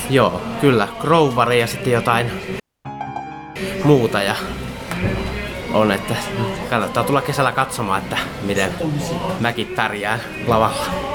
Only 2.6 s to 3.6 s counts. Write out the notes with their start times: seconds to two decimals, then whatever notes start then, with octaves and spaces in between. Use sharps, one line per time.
2.85 C#2 G#5
3.01 G5
3.06 C#2
3.16 G5
3.26 D#3
3.31 G#5